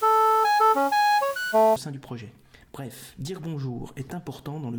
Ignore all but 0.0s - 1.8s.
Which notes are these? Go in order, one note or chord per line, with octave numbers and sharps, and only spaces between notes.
A4
G#5
A4
C#4
G#5
C#5
F#6
A3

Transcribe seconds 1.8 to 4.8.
sein du projet. Bref, dire bonjour est important dans le